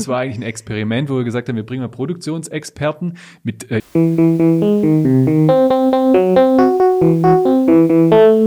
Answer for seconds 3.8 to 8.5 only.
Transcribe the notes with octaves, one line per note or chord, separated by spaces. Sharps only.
E3
E3
E3
G#3
D#3
C3
D#3
C4
C4
C4
F#3
C4
F#4
F#4
E3
F#4
C4
E3
E3
A3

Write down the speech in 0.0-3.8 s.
Das war eigentlich ein Experiment, wo wir gesagt haben, wir bringen mal Produktionsexperten mit äh,